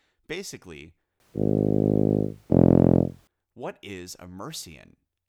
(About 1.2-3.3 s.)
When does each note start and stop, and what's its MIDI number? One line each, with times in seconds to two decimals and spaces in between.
1.35 2.25 32
2.50 3.01 29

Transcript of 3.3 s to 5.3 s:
what is a Mercian?